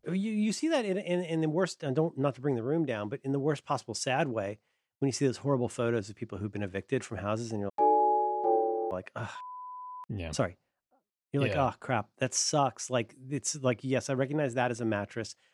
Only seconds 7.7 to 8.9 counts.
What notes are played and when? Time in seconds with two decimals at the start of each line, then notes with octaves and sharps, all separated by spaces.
7.78 D#4 F#4 A4 D5 G#5
8.44 F4 A4 C#5 G5